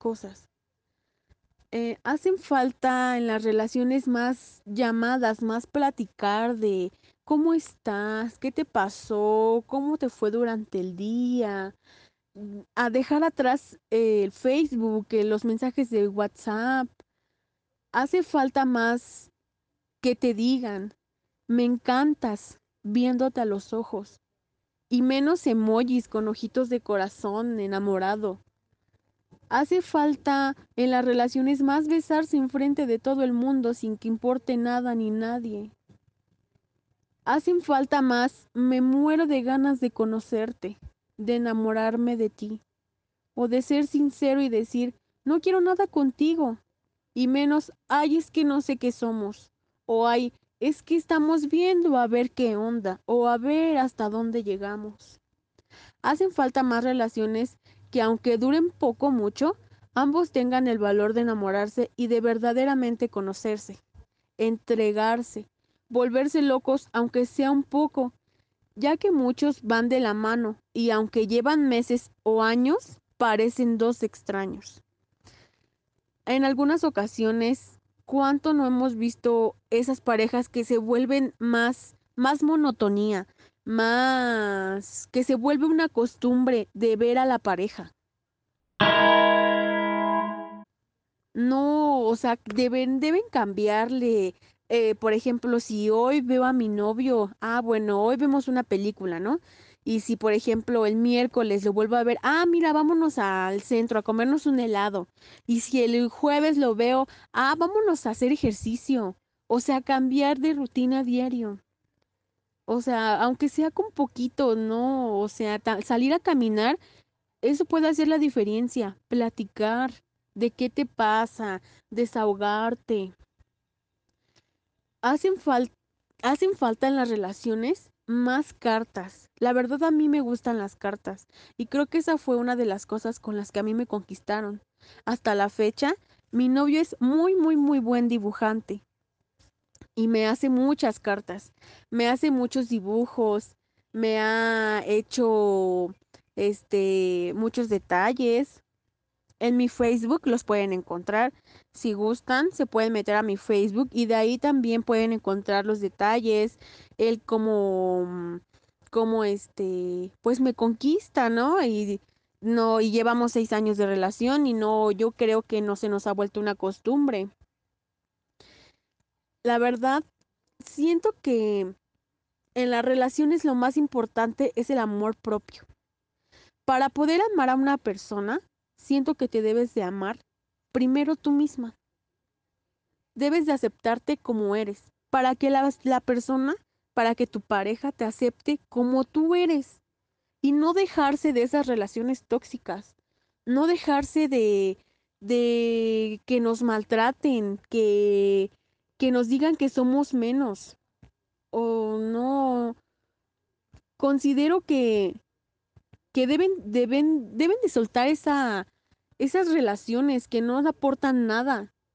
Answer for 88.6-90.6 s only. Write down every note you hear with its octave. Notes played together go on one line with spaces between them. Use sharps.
G#3 E4 A#4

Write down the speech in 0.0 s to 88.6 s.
cosas. Eh, hacen falta en las relaciones más llamadas, más platicar de cómo estás, qué te pasó, cómo te fue durante el día, a dejar atrás el Facebook, los mensajes de WhatsApp. Hace falta más que te digan, me encantas, viéndote a los ojos, y menos emojis con ojitos de corazón enamorado. Hace falta en las relaciones más besarse enfrente de todo el mundo sin que importe nada ni nadie. Hacen falta más, me muero de ganas de conocerte, de enamorarme de ti, o de ser sincero y decir, no quiero nada contigo, y menos, ay, es que no sé qué somos, o ay, es que estamos viendo a ver qué onda o a ver hasta dónde llegamos. Hacen falta más relaciones que aunque duren poco mucho, ambos tengan el valor de enamorarse y de verdaderamente conocerse, entregarse, volverse locos aunque sea un poco, ya que muchos van de la mano y aunque llevan meses o años, parecen dos extraños. En algunas ocasiones cuánto no hemos visto esas parejas que se vuelven más, más monotonía, más que se vuelve una costumbre de ver a la pareja.